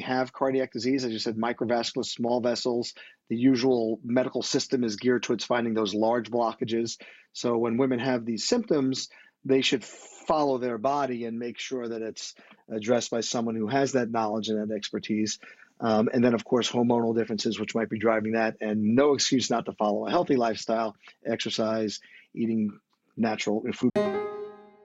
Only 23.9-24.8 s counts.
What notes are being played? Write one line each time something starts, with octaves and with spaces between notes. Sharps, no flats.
G#3
G4
G#4